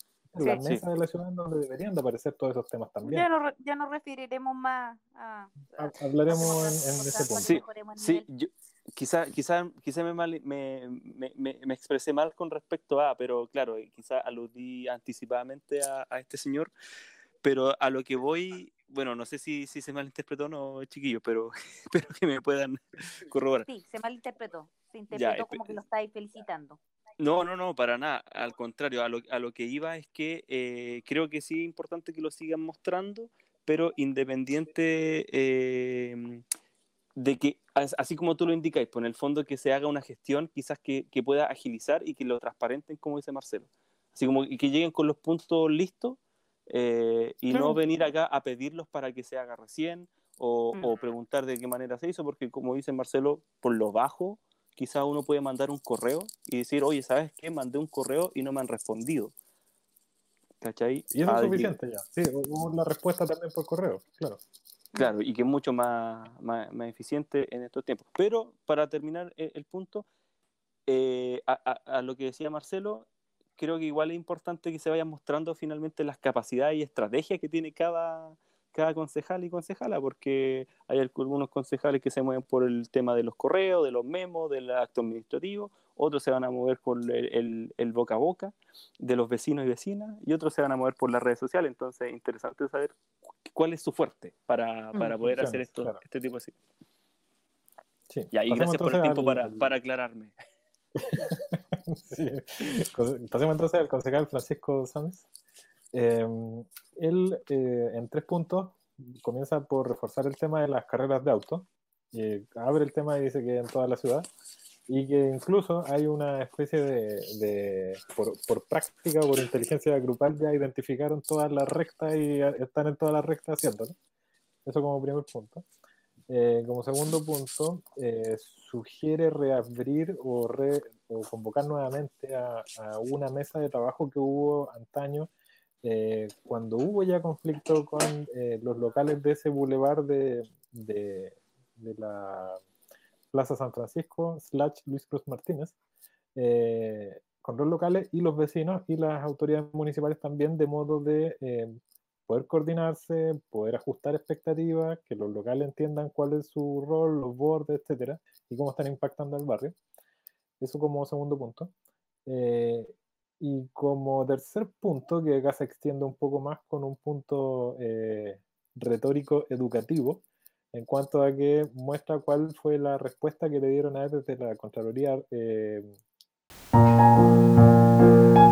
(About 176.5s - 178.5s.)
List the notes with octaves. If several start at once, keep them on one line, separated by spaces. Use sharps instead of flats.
A#2 A#5
G#5 A#5
F3 A#3
A#2
F3 A#3
G#5